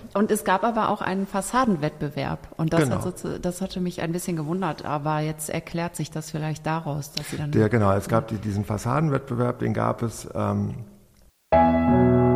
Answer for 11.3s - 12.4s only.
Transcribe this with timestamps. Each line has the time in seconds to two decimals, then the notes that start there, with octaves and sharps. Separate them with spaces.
11.52 E2 E5 G#5
11.88 B2 F#3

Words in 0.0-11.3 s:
Und es gab aber auch einen Fassadenwettbewerb. Und das, genau. hat das hatte mich ein bisschen gewundert. Aber jetzt erklärt sich das vielleicht daraus, dass Sie dann. Ja, genau. Es gab die, diesen Fassadenwettbewerb, den gab es, ähm,